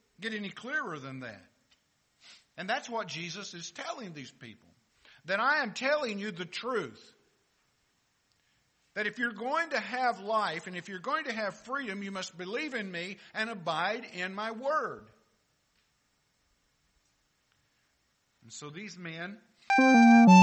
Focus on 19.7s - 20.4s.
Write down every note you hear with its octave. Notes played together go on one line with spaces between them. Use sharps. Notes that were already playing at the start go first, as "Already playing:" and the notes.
Already playing: G5
C4
A#3
F#3 A5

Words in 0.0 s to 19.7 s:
get any clearer than that. And that's what Jesus is telling these people. That I am telling you the truth. That if you're going to have life and if you're going to have freedom, you must believe in me and abide in my word. And so these men